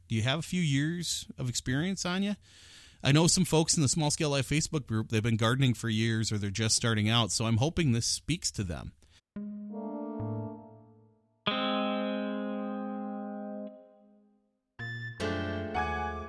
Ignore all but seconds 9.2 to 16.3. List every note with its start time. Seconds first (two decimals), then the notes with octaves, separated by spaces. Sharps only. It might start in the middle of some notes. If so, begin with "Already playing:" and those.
9.36 G#3
9.71 A3 A#3 D4
10.20 A2
11.47 G#3 C4
14.79 A#2 A6
15.20 F#2 F3 G#3 A3 D4 G5
15.74 D#2 F#5 G#5 D6 G#6